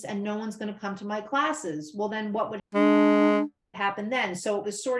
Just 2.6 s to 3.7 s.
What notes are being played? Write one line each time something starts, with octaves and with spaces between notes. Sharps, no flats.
G#3 D4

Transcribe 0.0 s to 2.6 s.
and no one's going to come to my classes. Well, then what would